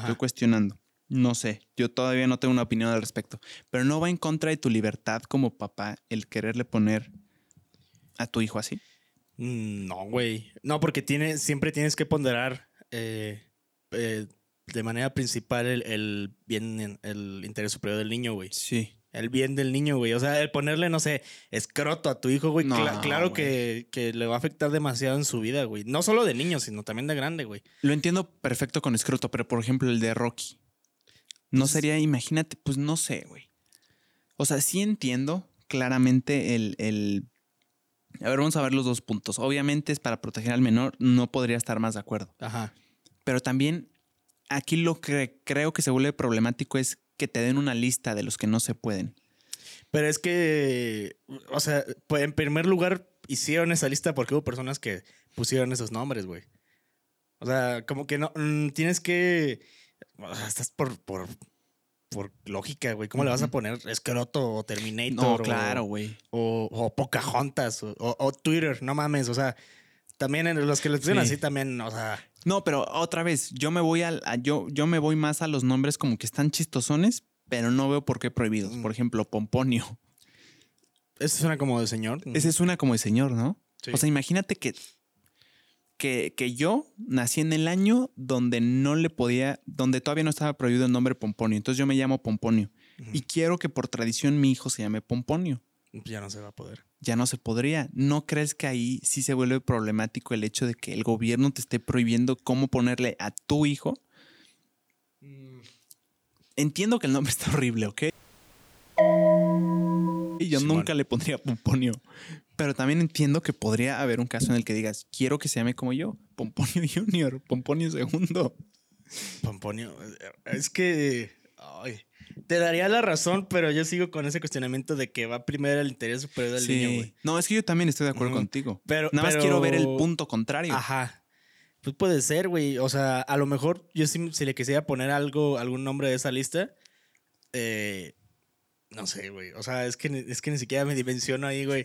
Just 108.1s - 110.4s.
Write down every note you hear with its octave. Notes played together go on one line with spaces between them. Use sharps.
F3 E4 D#5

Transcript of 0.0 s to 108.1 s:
Estoy cuestionando. No sé, yo todavía no tengo una opinión al respecto. Pero no va en contra de tu libertad como papá el quererle poner a tu hijo así. Mm, No, güey. No, porque tiene, siempre tienes que ponderar eh, eh, de manera principal el, el bien, el interés superior del niño, güey. Sí. El bien del niño, güey. O sea, el ponerle, no sé, escroto a tu hijo, güey. No, claro que, que le va a afectar demasiado en su vida, güey. No solo de niño, sino también de grande, güey. Lo entiendo perfecto con escroto, pero por ejemplo el de Rocky. No sería, imagínate, pues no sé, güey. O sea, sí entiendo claramente el, el... A ver, vamos a ver los dos puntos. Obviamente es para proteger al menor, no podría estar más de acuerdo. Ajá. Pero también aquí lo que creo que se vuelve problemático es que te den una lista de los que no se pueden. Pero es que, o sea, pues en primer lugar hicieron esa lista porque hubo personas que pusieron esos nombres, güey. O sea, como que no, mm, tienes que, o sea, estás por, por, por lógica, güey. ¿Cómo le vas a poner escroto o Terminator? No, claro, güey. O, o Pocahontas o, Twitter, no mames, o sea, también en los que les pusieron Sí. así también, o sea, No, pero otra vez, yo me voy al, a- yo, yo me voy más a los nombres como que están chistosones, pero no veo por qué prohibidos. Mm. Por ejemplo, Pomponio. eso suena como de señor. Esa es una como de señor, ¿no? Sí. O sea, imagínate que, que, que yo nací en el año donde no le podía, donde todavía no estaba prohibido el nombre Pomponio. Entonces yo me llamo Pomponio. Y quiero que por tradición mi hijo se llame Pomponio. Ya no se va a poder. Ya no se podría. ¿No crees que ahí sí se vuelve problemático el hecho de que el gobierno te esté prohibiendo cómo ponerle a tu hijo? Entiendo que el nombre está horrible, ¿ok?